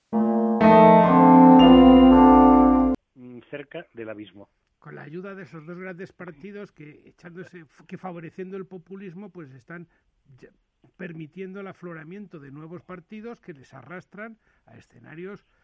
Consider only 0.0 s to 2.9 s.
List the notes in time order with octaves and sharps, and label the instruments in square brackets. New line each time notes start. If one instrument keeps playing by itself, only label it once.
[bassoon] A#2 [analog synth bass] A3
[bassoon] D#3 [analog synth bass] F3 [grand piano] A3 D#5
[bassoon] D3 [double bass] C4 [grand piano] C6
[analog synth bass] A#1 [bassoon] B3 [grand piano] F4 F7
[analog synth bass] A1 [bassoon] D3